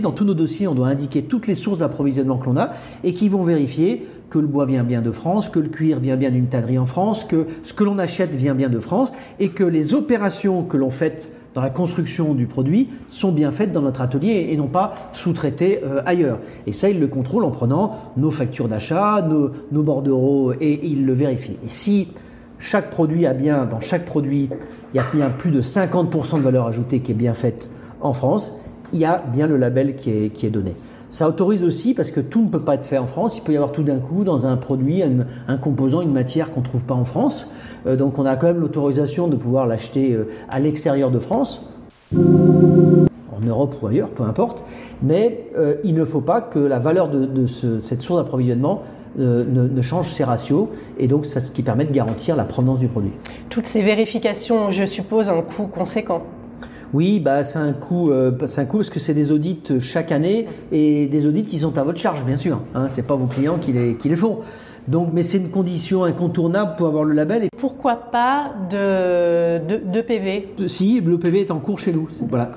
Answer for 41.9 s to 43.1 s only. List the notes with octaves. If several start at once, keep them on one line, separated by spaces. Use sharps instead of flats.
G#2 D#3 F#3 C4 F4